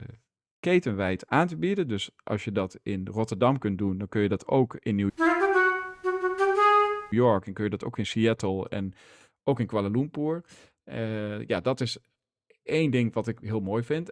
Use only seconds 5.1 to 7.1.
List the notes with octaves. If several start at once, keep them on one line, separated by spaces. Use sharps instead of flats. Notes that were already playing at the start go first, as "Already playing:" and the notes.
E4
F4
G4
F#4
F#4
F#4
G4
G#4